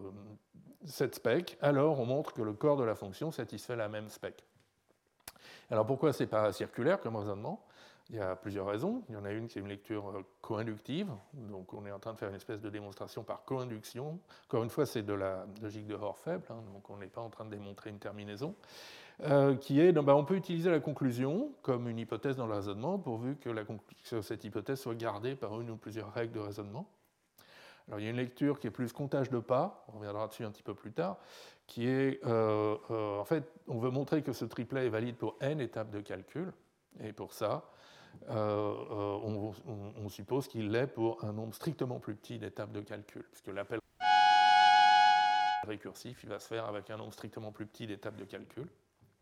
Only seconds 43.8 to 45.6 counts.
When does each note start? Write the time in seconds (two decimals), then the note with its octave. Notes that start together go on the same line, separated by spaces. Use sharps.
44.03 F#5 G#5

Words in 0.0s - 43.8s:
cette spec, alors on montre que le corps de la fonction satisfait la même spec. Alors pourquoi c'est pas circulaire comme raisonnement? Il y a plusieurs raisons. Il y en a une qui est une lecture euh, co-inductive, donc on est en train de faire une espèce de démonstration par co-induction. Encore une fois, c'est de la logique de Hoare faible, hein, donc on n'est pas en train de démontrer une terminaison, euh, qui est, bah, on peut utiliser la conclusion comme une hypothèse dans le raisonnement, pourvu que, cette hypothèse soit gardée par une ou plusieurs règles de raisonnement. Alors, il y a une lecture qui est plus comptage de pas, on reviendra dessus un petit peu plus tard, qui est, euh, en fait, on veut montrer que ce triplet est valide pour n étapes de calcul, et pour ça, euh, euh, on, suppose qu'il l'est pour un nombre strictement plus petit d'étapes de calcul, puisque l'appel